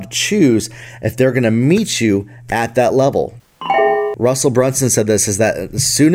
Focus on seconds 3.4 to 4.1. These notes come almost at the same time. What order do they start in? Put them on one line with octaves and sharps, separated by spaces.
C6 B5 G5 E5 G#4